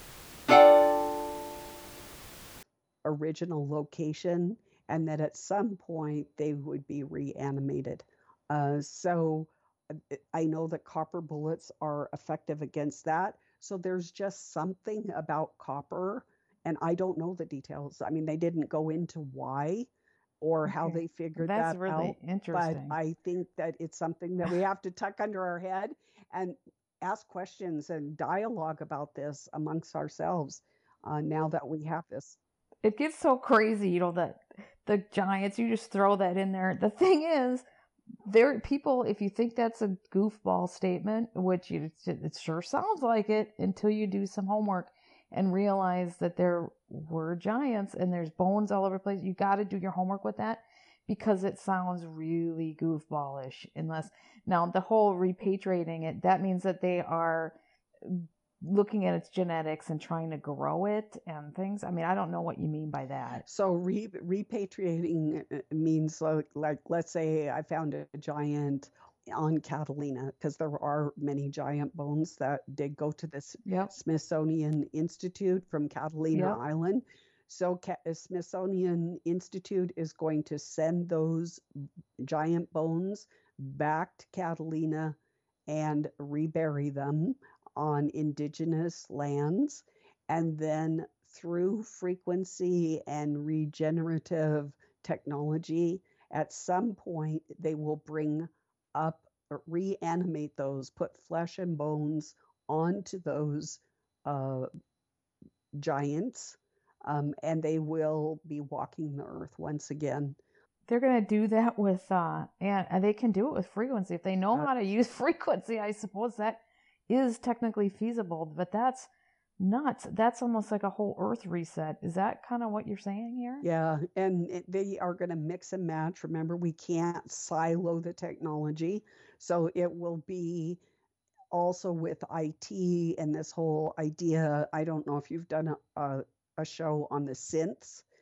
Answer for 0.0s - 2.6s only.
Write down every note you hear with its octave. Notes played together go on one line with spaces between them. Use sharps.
D4 F4 A4 D5 F#5 G5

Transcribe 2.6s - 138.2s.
original location, and that at some point they would be reanimated. Uh, so uh, I know that copper bullets are effective against that. So there's just something about copper, and I don't know the details. I mean, they didn't go into why or how they figured That's that really out. But interesting. I think that it's something that we have to tuck under our head and ask questions and dialogue about this amongst ourselves uh, now that we have this. It gets so crazy, you know, that the giants, you just throw that in there. The thing is, there people, if you think that's a goofball statement, which you, it sure sounds like it until you do some homework and realize that there were giants and there's bones all over the place. You got to do your homework with that because it sounds really goofballish. Unless now the whole repatriating it, that means that they are looking at its genetics and trying to grow it and things. I mean, I don't know what you mean by that. So re- repatriating uh, means like, like, let's say I found a giant on Catalina, because there are many giant bones that did go to the Yep. Smithsonian Institute from Catalina Yep. Island. So Ca- uh, Smithsonian Institute is going to send those giant bones back to Catalina and rebury them on indigenous lands. And then through frequency and regenerative technology, at some point they will bring up, reanimate those, put flesh and bones onto those uh, giants, um, and they will be walking the earth once again. They're going to do that with, uh, and and they can do it with frequency. If they know Uh, how to use frequency, I suppose that is technically feasible, but that's nuts. That's almost like a whole earth reset. Is that kind of what you're saying here? Yeah, and it, they are going to mix and match. Remember, we can't silo the technology. So it will be also with IT and this whole idea. I don't know if you've done a, a, a show on the synths.